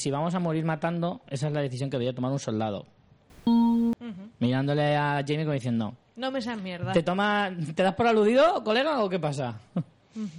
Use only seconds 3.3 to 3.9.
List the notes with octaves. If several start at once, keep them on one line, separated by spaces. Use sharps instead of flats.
A#3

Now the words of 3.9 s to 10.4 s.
Mirándole a Jamie como diciendo, No me seas mierda. ¿Te toma, te das por aludido, colega, o qué pasa?